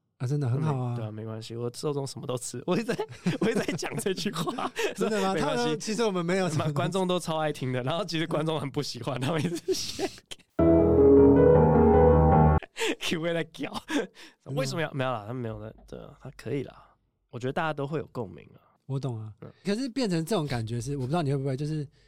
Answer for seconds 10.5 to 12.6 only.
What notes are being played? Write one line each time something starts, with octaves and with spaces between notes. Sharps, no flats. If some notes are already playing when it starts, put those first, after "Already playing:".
E2 E4
E1 G#4
C#3 G#4
E1 A#4
D#3 B4
D#2 A#4
A#3 G#4
D#2 B4
D#3
D#2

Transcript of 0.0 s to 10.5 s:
啊，真的很好啊，对啊，没关系，我受众什么都吃， 我也在，我也在讲这句话， 真的吗？没关系，其实我们没有什么，观众都超爱听的，然后其实观众很不喜欢，他们一直写